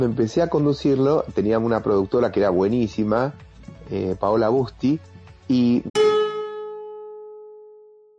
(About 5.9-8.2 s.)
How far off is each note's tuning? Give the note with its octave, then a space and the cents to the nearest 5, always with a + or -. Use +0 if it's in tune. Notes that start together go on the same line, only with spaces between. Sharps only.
G#4 +40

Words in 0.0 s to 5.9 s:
empecé a conducirlo, teníamos una productora que era buenísima, eh, Paola Busti, y